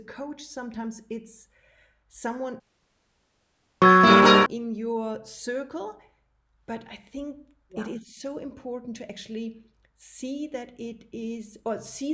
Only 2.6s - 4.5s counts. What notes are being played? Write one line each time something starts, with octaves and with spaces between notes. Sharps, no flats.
F#3 B3 C#6 E6 G#6
G#2 G3 A#3 E4
G2 B2 A#4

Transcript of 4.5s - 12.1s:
in your circle. But I think yeah. it is so important to actually see that it is, or see